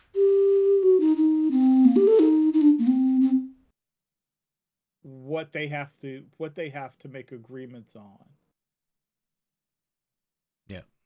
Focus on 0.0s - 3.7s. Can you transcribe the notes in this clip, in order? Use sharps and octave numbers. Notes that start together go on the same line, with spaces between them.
G4
F#4
D#4
D#4
C4
A#3
G4
A4
D#4
D#4
D4
A#3
C4
C4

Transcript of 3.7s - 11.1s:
what they have to what they have to make agreements on. Yeah.